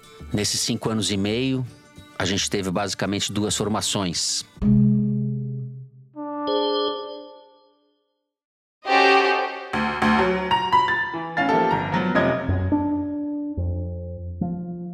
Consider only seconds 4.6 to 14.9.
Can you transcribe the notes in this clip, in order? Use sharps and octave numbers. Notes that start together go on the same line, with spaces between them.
C3 G#3
D4
G#4 C5
C#4 F#4 G4 A4 C5 D#5
D2
D2
F#3
A#5
B5
A6
E3
A2 C#4 F5 A6
F3 A#3 E4 G4 A4
G1 A#5
F3 F#3 B3
F1 C3 F4 C#5 D#5 G#6
F#2
D4
F2
F3